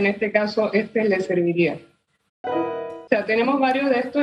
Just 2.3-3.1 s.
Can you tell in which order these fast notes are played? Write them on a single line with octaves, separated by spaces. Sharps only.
F#5 B4 A#4 D#5 E4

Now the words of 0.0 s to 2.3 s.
en este caso este le serviría. O